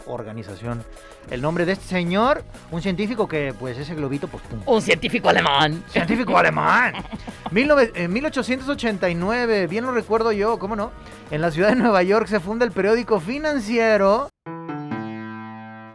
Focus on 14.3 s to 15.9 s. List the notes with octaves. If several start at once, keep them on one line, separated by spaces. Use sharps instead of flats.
E3
D3
A2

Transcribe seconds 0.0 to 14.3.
organización. El nombre de este señor, un científico que, pues, ese globito, pues, pum, Un científico alemán. Científico alemán. 19 en 1889, bien lo recuerdo yo, ¿cómo no? En la ciudad de Nueva York se funda el periódico financiero